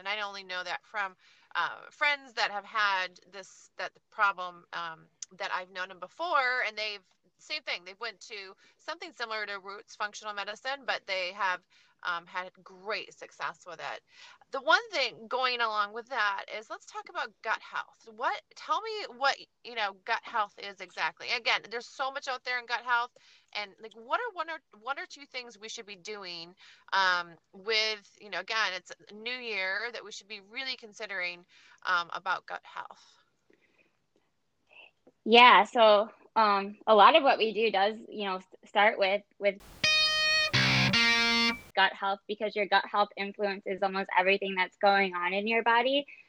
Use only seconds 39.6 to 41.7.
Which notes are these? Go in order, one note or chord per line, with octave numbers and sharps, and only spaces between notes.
D#5
C2
A#3